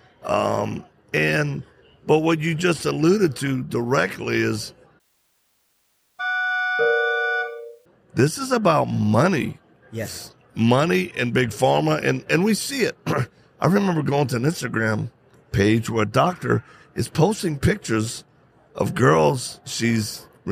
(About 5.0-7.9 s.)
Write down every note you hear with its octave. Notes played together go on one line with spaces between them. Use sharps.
F#5 D6
A#4 B4 D5